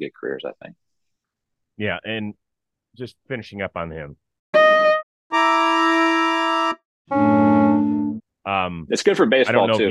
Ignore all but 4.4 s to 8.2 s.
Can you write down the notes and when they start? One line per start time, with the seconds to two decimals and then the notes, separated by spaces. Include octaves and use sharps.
4.54 D#5
5.33 E4 A#5 D6
7.12 F#2 A2 C#4 D4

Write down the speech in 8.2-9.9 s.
Um, it's good for baseball too.